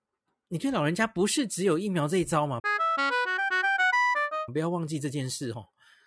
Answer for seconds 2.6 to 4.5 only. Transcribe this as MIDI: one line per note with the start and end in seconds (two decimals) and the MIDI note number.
2.65 2.76 68
2.79 2.94 76
2.98 3.10 61
3.11 3.22 71
3.26 3.36 66
3.38 3.48 79
3.51 3.62 66
3.63 3.74 79
3.78 3.92 78
3.93 4.11 83
4.15 4.25 74
4.32 4.42 75